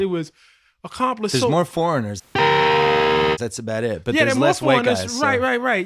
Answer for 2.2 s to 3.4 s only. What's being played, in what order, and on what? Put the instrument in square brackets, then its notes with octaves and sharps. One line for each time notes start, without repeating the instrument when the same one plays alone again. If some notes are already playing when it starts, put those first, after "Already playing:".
[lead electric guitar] G4 A#4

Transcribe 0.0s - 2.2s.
it was accomplished. there's so, more foreigners.